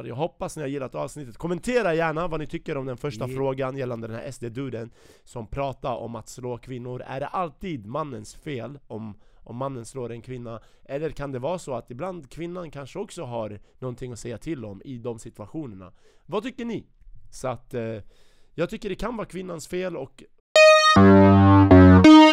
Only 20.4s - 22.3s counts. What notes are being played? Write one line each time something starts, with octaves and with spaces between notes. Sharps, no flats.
D#5
G2
F#2
D#4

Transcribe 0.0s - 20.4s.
Jag hoppas ni har gillat avsnittet. Kommentera gärna vad ni tycker om den första Yeah. frågan gällande den här SD-duden Som pratar om att slå kvinnor. Är det alltid mannens fel om, om mannen slår en kvinna? Eller kan det vara så att ibland kvinnan kanske också har någonting att säga till om i de situationerna? Vad tycker ni? Så att eh, jag tycker det kan vara kvinnans fel och